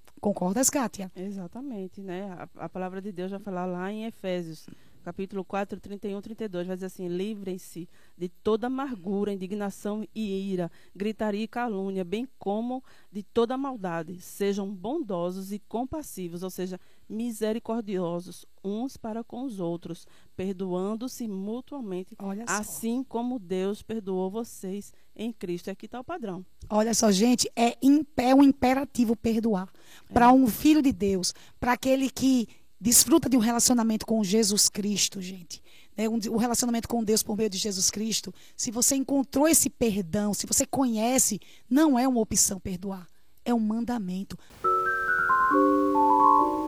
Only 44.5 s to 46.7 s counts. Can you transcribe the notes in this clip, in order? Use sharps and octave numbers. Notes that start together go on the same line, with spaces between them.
F#4 A#4 C#5 E6
G6
F#6
F6
C6
C6
D4 G4 C5 C#6
A5
B5
C#6
C6
D#4 F#4 A#4 D5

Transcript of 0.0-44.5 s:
Concordas, Kátia? Exatamente, né? A, a palavra de Deus vai falar lá em Efésios capítulo 4, 31, 32, vai dizer assim: livrem-se de toda amargura, indignação e ira, gritaria e calúnia, bem como de toda maldade. Sejam bondosos e compassivos, ou seja, misericordiosos uns para com os outros, perdoando-se mutuamente, assim como Deus perdoou vocês em Cristo. Aqui está o padrão. Olha só, gente, é, é um imperativo perdoar. É. Para um filho de Deus, para aquele que desfruta de um relacionamento com Jesus Cristo, gente. Né? Um, o relacionamento com Deus por meio de Jesus Cristo. Se você encontrou esse perdão, se você conhece, não é uma opção perdoar. É um mandamento.